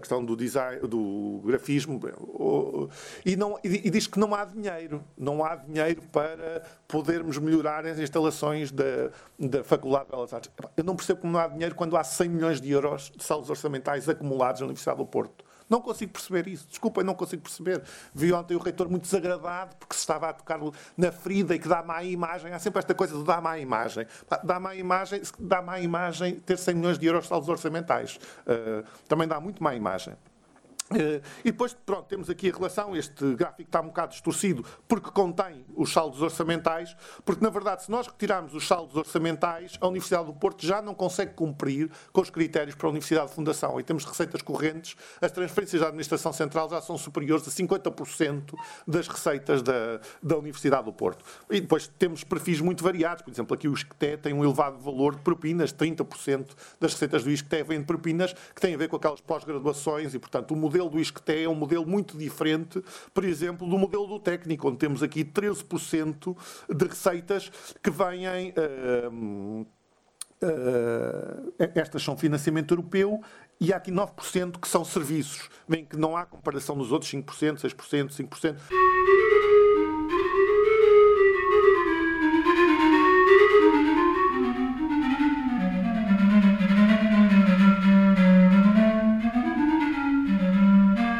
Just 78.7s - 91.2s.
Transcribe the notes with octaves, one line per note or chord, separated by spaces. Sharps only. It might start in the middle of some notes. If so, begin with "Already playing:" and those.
F#4
G4
A4
G#4
G#4
D#4
F4
G4
F#4
G4
G#4
A4
G#4
G4
F#4
G#4
G4
F4
E4
D#4
E4
F4
F4
D#4
D#4
F#4
G4
G#4
G#4
D#4
D4
D#4
F4
F#4
C4
B3
C4
D#4
D4
C4
C#4
D4
C#4
C4
B3
F#3
F#3
A#3
A3
G3
G3
G#3
G3
F#3
G3
G#3
A3
A3
G#3
G3
F#3
G3
G3
F#3
G3
G#3
A3
A#3
B3
E4
D4
D#4
D4
C#4
G3
F#3
G3
A#3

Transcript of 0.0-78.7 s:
questão do design, do grafismo, ou, e, não, e, diz que não há dinheiro, não há dinheiro para podermos melhorar as instalações da, da Faculdade de Belas Artes. Eu não percebo como não há dinheiro quando há 100 milhões de euros de saldos orçamentais acumulados na Universidade do Porto. Não consigo perceber isso. Desculpem, não consigo perceber. Vi ontem o reitor muito desagradado porque se estava a tocar na ferida e que dá má imagem. Há sempre esta coisa de dar má imagem. Dá má imagem, dá má imagem ter 100 milhões de euros de saldos orçamentais. Uh, também dá muito má imagem. Uh, e depois, pronto, temos aqui a relação, este gráfico está um bocado distorcido, porque contém os saldos orçamentais, porque, na verdade, se nós retirarmos os saldos orçamentais, a Universidade do Porto já não consegue cumprir com os critérios para a Universidade de Fundação. Em termos de receitas correntes, as transferências da Administração Central já são superiores a 50% das receitas da, da Universidade do Porto. E depois temos perfis muito variados, por exemplo, aqui o ISCTE tem um elevado valor de propinas, 30% das receitas do ISCTE vêm de propinas, que têm a ver com aquelas pós-graduações e, portanto, o modelo modelo do ISCTE é um modelo muito diferente, por exemplo, do modelo do técnico, onde temos aqui 13% de receitas que vêm. Uh, Uh, estas são financiamento europeu e há aqui 9% que são serviços, bem que não há comparação nos outros 5%, 6%, 5%,